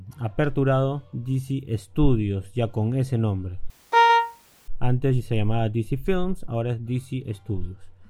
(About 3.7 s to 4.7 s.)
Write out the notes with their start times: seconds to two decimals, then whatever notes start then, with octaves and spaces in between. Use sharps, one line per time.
3.93 A#4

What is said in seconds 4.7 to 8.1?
Antes se llamaba DC Films, ahora es DC Studios,